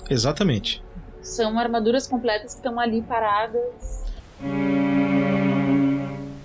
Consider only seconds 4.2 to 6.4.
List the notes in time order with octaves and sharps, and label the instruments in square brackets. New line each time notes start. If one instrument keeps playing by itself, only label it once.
[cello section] C#3 G3 C#4